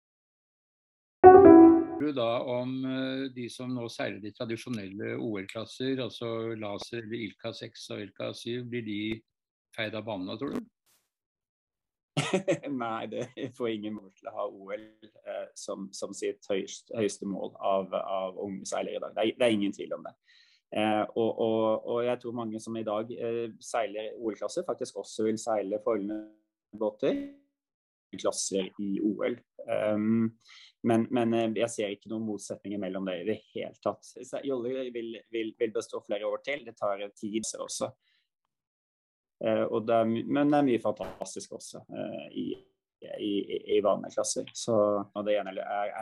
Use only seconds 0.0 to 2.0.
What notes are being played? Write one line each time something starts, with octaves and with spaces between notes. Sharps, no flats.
F#4
G4
E4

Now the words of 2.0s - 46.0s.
du da om eh, de som nå seiler de tradisjonelle OL-klasser, altså laser eller Ilka 6 og Ilka 7, blir de feid av banen da, tror du? Nei, det får ingen mål til å ha OL eh, som, som, sitt høyeste, høyeste mål av, av unge seilere i dag. Det er, det er, ingen tvil om det. Eh, og, og, og, jeg tror mange som i dag eh, seiler OL-klasser, faktisk også vil seile forholdene båter. Klasser i OL. Um, men, men, eh, jeg ser ikke noen motsetninger mellom det i det hele tatt. Jolle vil, vil, vil, bestå flere år til. Det tar tid også. Uh, det er, men det er mye fantastisk også uh, i, i, i vanlige klasser. Så, og det ene er,